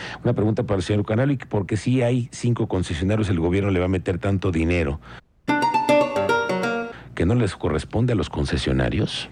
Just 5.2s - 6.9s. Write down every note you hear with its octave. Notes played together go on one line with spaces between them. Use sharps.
D4
A#5
A5
D4
C#5
G2
A#4
F#3
A#3